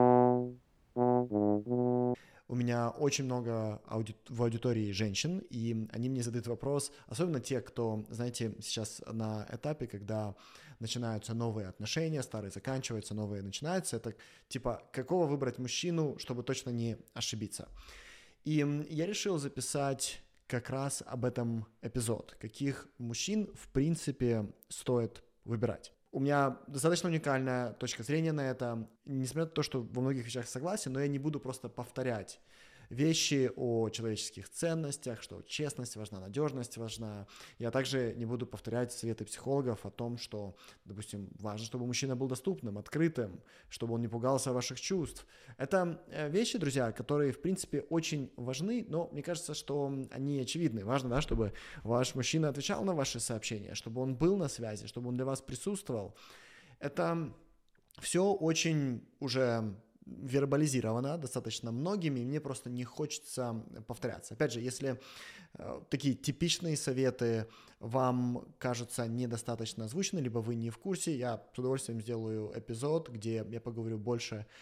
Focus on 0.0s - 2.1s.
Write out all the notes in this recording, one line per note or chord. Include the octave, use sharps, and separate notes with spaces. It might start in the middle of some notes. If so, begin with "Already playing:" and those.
Already playing: B2
B2
G#2
B2